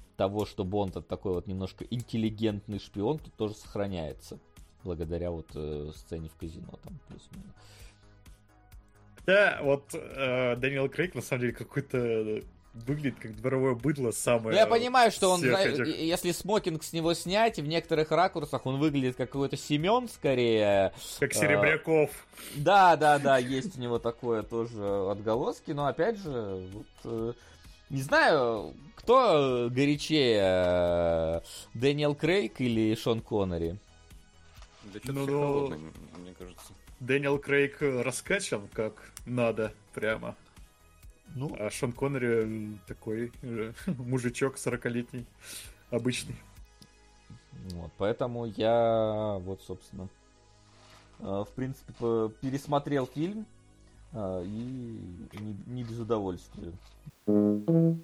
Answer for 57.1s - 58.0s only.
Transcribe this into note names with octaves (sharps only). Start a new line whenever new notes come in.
G#2
E3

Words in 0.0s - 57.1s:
того, что Бонд это такой вот немножко интеллигентный шпион, тут тоже сохраняется. Благодаря вот э, сцене в казино там плюс-минус. Да, вот э, Дэниел Крейг на самом деле какой-то выглядит как дворовое быдло самое. Ну, я понимаю, что он, этих... если смокинг с него снять, в некоторых ракурсах он выглядит как какой-то Семен скорее. Как Серебряков. Да, да, да, есть у него такое тоже отголоски, но опять же, вот, э, не знаю, кто горячее, Дэниел Крейг или Шон Коннери? Да что-то ну, холодно, мне кажется. Дэниел Крейг раскачан как надо, прямо. Ну, а Шон Коннери такой э, мужичок 40-летний, обычный. Вот, поэтому я вот, собственно, э, в принципе, пересмотрел фильм э, и не, не без удовольствия.